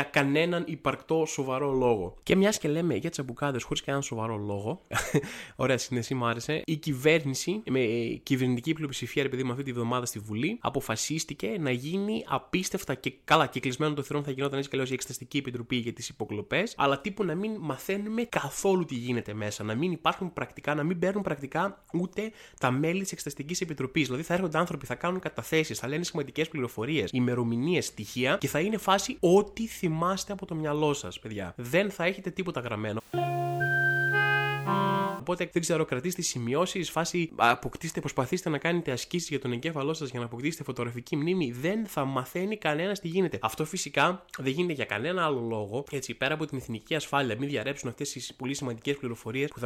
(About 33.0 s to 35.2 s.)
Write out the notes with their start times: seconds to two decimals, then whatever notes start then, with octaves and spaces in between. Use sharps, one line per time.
33.14 C#3 F4 F5
33.60 C#3 G6
34.13 G#4
34.67 F3 G3 C6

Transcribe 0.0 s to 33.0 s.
κανέναν υπαρκτό σοβαρό λόγο. Και μιας και λέμε για τσαμπουκάδες χωρίς κανέναν σοβαρό λόγο. Ωραία σύνδεση, μου άρεσε. Η κυβέρνηση, με κυβερνητική πλειοψηφία, επειδή μου αυτή τη βδομάδα στη Βουλή, αποφασίστηκε να γίνει απίστευτα και καλά και κλεισμένο το θηρόν θα γινόταν έτσι και η Εξεταστική Επιτροπή για τις υποκλοπές, αλλά τύπου να μην μαθαίνουμε καθόλου τι γίνεται μέσα. Να μην υπάρχουν πρακτικά, να μην παίρνουν πρακτικά ούτε τα μέλη της Εξεταστικής Επιτροπής. Δηλαδή θα έρχονται άνθρωποι, θα κάνουν καταθέσεις, θα λένε σημαντικές πληροφορίες, ημερομηνίες, στοιχεία και θα είναι φάση ό,τι θυμάστε από το μυαλό σας, παιδιά. Δεν θα έχετε τίποτα γραμμένο.